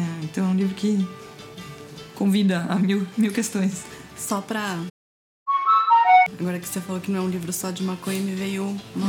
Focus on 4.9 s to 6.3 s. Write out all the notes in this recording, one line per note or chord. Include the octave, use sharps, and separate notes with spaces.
C#6
E6
A#5
F#5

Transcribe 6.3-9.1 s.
Agora que você falou que não é um livro só de maconha, me veio uma